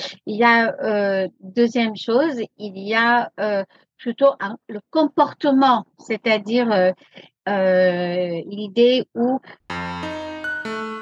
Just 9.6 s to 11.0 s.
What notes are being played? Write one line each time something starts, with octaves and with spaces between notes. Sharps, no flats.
F2
D#4
F#6
A3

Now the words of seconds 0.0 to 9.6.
il y a euh, deuxième chose, il y a euh, plutôt un, le comportement, c'est-à-dire euh, euh, l'idée où